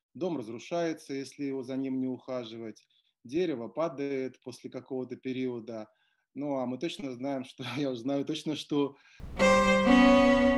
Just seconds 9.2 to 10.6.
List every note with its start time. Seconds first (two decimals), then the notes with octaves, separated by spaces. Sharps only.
9.37 G3 C5
9.84 B3 C#4